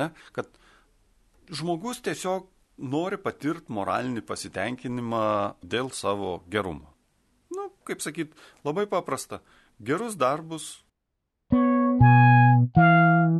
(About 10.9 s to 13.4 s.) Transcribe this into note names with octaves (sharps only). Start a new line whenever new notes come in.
B3 C#5
B2 G#5
E3 F5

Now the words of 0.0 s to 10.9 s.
ne, kad žmogus tiesiog nori patirti moralinį pasitenkinimą dėl savo gerumo. Na, nu, kaip sakyt, labai paprasta gerus darbus